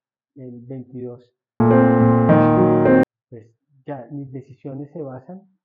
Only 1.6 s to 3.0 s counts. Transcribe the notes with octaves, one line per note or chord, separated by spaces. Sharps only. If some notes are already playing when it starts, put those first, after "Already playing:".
Already playing: A#2 A3
C4
A#2
D#3
F#3
C4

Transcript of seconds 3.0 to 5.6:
Pues ya mis decisiones se basan